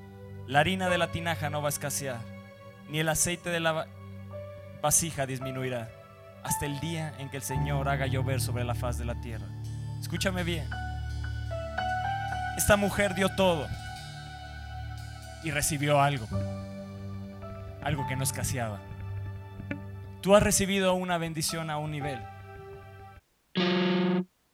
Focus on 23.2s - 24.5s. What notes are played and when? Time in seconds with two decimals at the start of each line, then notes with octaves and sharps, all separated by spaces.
23.57 F#3 F4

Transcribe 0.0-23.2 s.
la harina de la tinaja no va a escasear, ni el aceite de la vasija disminuirá hasta el día en que el Señor haga llover sobre la faz de la tierra. Escúchame bien. Esta mujer dio todo y recibió algo, algo que no escaseaba. Tú has recibido una bendición a un nivel